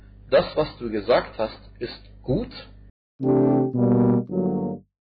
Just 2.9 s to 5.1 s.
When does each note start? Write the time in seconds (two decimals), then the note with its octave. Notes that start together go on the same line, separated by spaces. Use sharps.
3.21 C3 E3 A3 D4 G4
3.74 B2 G3 A#3
4.29 G1 G2 D3 F#3 A#3